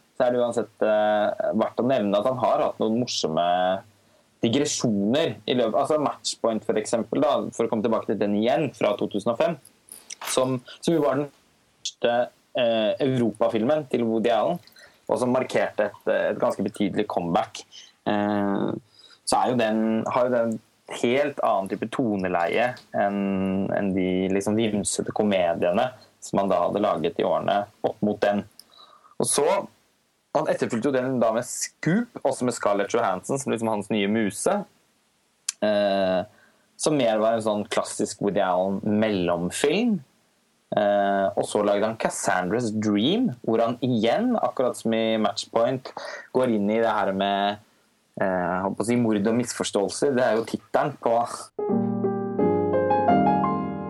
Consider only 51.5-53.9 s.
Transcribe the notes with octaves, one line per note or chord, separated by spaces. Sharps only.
G#4
A#2 G3 G4
G4
G2 F3 G#4
C5
G#5
F2 D#3 G3 F5
G#5
C6